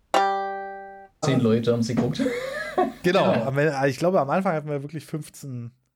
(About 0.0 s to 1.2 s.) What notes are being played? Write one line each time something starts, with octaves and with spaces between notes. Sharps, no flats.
G3 G4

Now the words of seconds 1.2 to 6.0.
Zehn Leute haben sie geguckt. genau, genau. ich glaube, am Anfang hatten wir wirklich 15